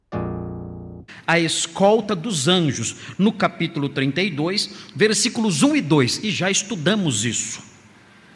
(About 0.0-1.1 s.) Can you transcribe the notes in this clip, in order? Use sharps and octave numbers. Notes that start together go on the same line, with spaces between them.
A#1 F2 A#2 G#3 F#4 D5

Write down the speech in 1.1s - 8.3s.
A escolta dos anjos, no capítulo 32, versículos 1 e 2, e já estudamos isso.